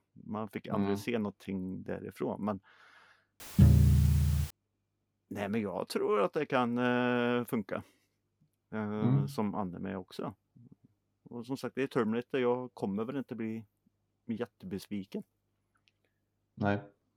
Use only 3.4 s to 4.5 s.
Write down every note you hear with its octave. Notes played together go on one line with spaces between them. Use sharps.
D#2 A2 C#3 G3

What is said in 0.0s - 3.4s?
Man fick aldrig Mm. se någonting därifrån men